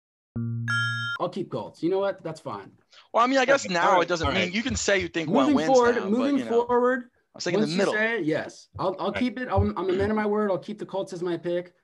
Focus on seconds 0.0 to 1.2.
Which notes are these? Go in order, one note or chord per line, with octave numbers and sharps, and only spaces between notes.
A#2
F6 G#6